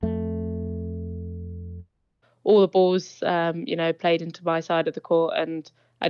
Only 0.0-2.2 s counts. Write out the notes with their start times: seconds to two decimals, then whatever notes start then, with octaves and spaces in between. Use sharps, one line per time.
0.03 F2 A3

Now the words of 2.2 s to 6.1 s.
all the balls, um, you know, played into my side of the court, and I